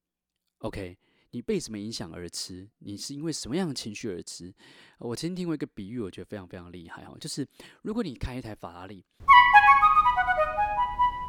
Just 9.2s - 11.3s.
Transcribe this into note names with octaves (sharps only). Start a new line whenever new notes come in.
C#6
B5
G#5
C#6
D#6
D#6
B5
F#5
F#5
D#5
G#5
B5
B5